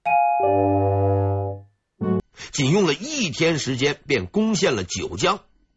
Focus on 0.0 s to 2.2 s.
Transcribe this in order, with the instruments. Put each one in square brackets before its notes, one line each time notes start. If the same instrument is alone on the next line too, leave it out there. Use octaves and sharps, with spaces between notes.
[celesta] F5 G#5 D#7
[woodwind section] G2 [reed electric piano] G4 D5
[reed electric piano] G#2 F#3 A3 [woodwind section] G#3 F#4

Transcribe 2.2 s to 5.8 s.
仅用了一天时间便攻陷了九江。